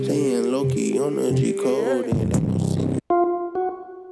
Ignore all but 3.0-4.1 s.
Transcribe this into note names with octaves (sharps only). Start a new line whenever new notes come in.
F4
F#4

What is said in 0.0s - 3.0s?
Staying low key on the G code. Secrecy.